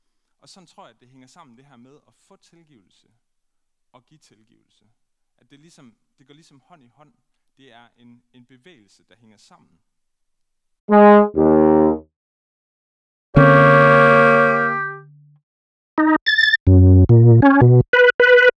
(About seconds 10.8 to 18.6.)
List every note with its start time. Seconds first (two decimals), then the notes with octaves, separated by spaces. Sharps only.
10.90 G#3
11.35 D#2
13.36 D3 A#3 C4 C#4 G4 C#5
15.98 D#4
16.26 A6
16.67 F#2
17.09 A#2
17.42 C#4
17.61 B2
17.93 B4
18.20 B4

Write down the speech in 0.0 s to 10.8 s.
Og sådan tror jeg, at det hænger sammen det her med at få tilgivelse og give tilgivelse. At det, ligesom, det går ligesom hånd i hånd. Det er en, en bevægelse, der hænger sammen.